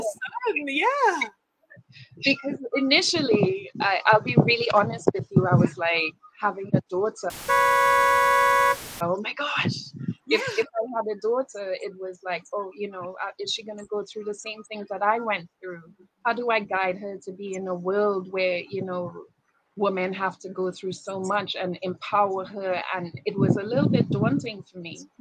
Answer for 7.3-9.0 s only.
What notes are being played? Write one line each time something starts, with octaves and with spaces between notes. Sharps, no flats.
B4 C#5